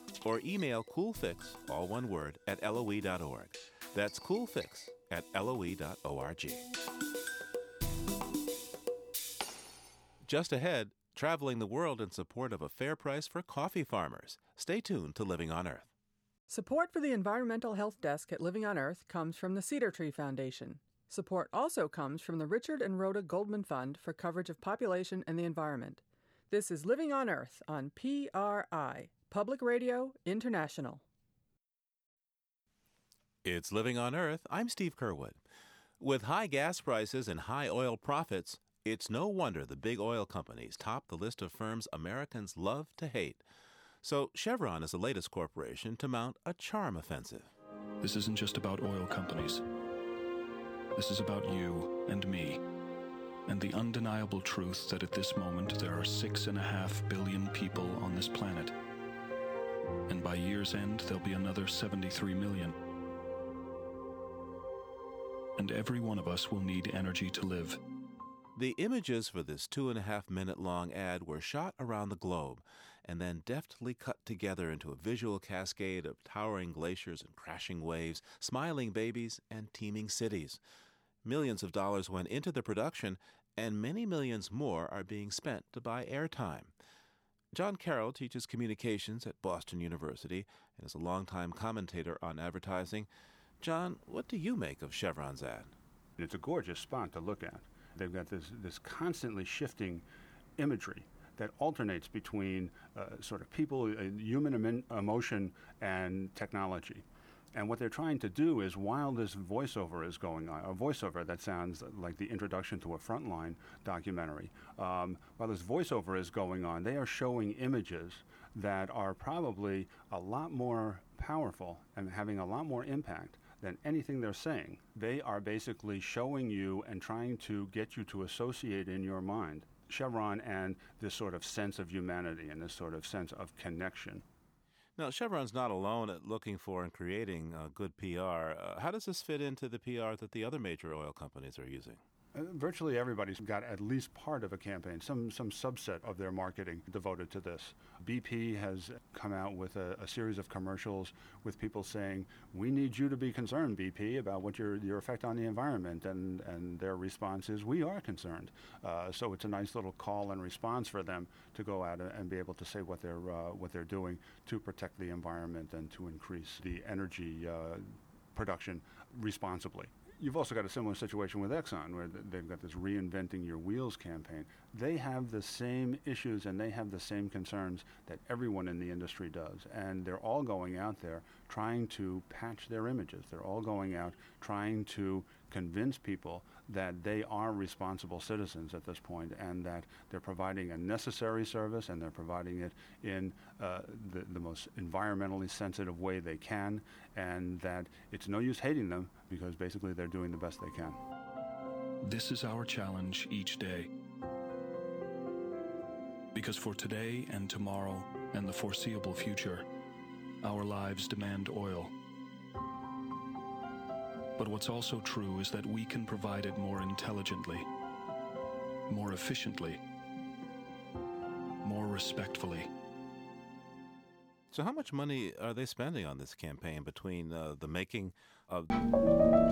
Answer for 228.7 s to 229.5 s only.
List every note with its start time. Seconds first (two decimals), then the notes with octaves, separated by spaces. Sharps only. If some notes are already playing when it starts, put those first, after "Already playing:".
Already playing: C#2 A#3 G5
228.81 A#3
228.93 C#5
229.03 E3 D5
229.19 A#3 D#5
229.33 E5